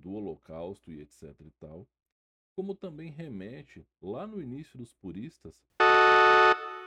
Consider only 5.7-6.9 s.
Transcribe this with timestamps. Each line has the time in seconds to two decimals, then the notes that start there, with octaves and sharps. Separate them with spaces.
5.80 F#4 A4 D#5